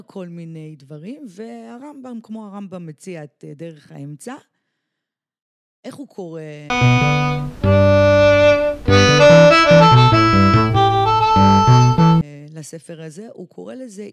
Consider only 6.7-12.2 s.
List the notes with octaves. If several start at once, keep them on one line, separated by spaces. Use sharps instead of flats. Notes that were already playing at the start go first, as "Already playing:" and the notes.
Already playing: B3
B2
D3
G2 D4
G2 B3
D3
D4
E3
E4
E3 D4
A4
B2 A4
A2 E4
G2
A2
A2 G4
G4
A4
A4
G2
B2
E3 A4